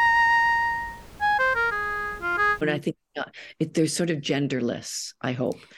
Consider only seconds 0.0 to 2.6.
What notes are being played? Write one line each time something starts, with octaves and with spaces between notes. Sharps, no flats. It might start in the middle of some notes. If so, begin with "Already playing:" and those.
Already playing: A#5
G#5
C5
A#4
G#4
F4
G#4